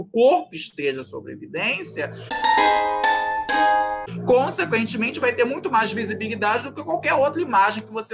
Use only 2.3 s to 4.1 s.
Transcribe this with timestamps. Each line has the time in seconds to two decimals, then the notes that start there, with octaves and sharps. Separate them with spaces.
2.31 A5
2.44 A#5
2.57 D#4 G#4 C5 B5
3.04 A5
3.49 D#4 G#4 C5 G#5